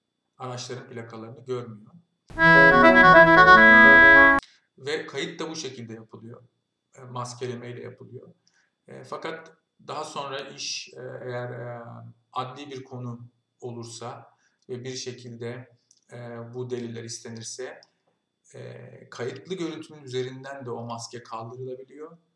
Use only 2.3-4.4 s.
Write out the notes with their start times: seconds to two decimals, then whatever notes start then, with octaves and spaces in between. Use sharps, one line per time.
2.39 E3 E4
2.54 C#3
2.70 B3 F#4
2.81 E4
2.87 F#3
2.93 E4
3.03 E3 F#4
3.13 E4
3.19 E3
3.24 E4
3.35 A2 F#4
3.46 F#4
3.51 A3
3.57 E4
3.66 B3
3.83 C#3
3.99 C#3
4.15 C#4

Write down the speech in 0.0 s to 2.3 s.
Araçların plakalarını görmüyor.